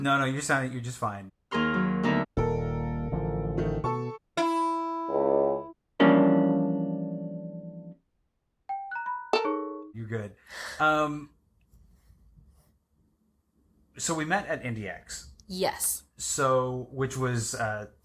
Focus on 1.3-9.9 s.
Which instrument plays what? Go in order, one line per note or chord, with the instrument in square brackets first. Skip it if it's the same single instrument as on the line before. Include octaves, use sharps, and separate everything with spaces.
[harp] D#2 G#4 A#4 C6 F6
F#3
D2 D3 B3 D#4 A#4 E5
[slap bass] D#1 D#2 A#2 [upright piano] A4 A#4
[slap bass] A1 D3 F3
[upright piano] D#3 A3 D#4
[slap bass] B2 [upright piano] A4 A5 C#6
[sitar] E4
[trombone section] C#2
[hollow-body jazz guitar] E3 F3 G3 A#3 C#4 D4
[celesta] G5
A#5 F#6
[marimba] B5
[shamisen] A4 A#4
[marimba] D#4 [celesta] G#4 C#5 C#6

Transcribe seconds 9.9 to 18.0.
You're good. Um. So we met at IndieX. Yes. so which was uh,